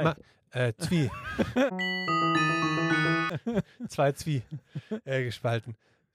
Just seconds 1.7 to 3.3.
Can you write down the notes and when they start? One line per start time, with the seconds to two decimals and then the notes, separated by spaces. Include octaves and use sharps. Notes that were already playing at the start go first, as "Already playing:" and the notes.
Already playing: F#3
1.79 B6 F#7
2.07 E3 D#6
2.21 E3
2.35 D#3 A6 D#7
2.49 E3
2.62 D#3 C#6
2.77 E3
2.90 D#3 F#6 C#7
3.05 E3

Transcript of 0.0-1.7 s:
ich mach, äh, Zwie.